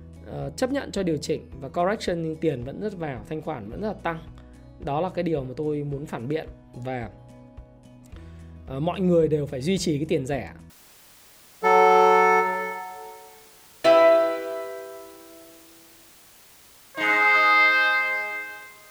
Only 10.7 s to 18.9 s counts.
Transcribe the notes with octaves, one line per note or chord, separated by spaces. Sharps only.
F#3 A4
E4 G4 B4 E5
G#3 D#4 C5